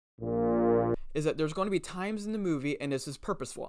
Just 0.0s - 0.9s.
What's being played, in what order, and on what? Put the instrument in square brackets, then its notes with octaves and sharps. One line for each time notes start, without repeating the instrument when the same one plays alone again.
[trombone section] A#1 A#2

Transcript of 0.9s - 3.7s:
is that there's going to be times in the movie, and this is purposeful.